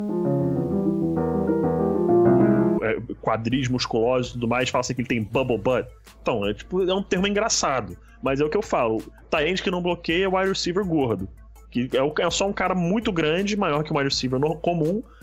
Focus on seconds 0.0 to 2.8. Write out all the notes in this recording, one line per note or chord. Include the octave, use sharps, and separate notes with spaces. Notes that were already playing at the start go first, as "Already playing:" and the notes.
Already playing: G#3
F3
C#3
F2
E2
G3
E3
E2
E2 A#4
G3
E3 A#4
E2
G#3 G4
F3
A#2 F4
C2
G#3 E4
F3